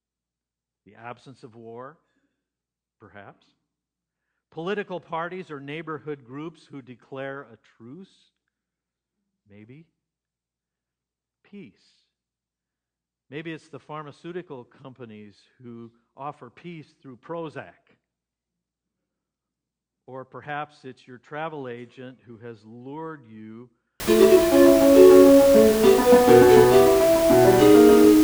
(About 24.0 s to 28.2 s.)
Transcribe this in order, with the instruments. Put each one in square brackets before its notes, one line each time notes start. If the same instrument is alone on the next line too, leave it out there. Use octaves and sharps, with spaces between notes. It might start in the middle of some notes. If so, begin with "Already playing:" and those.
[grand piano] A3 [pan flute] F4
[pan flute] G4
[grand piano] E4
[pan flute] F#4
[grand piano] E4 [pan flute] F4
[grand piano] C#4 [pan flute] F4
[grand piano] E4
C#4
[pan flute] F#4 [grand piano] A4
[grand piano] C#4
C#4
C#4
A3
A3
[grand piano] B3 [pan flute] G4
[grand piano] B3
[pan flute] B4
[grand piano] B3
[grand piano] B2 [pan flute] A#4
[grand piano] B2
[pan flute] A4
[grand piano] B3
[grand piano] E4 [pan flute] G4
[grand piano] E4
E4
E4
B2
G3
[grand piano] D#4 [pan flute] G#4
[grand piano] A#3
D#4
D#4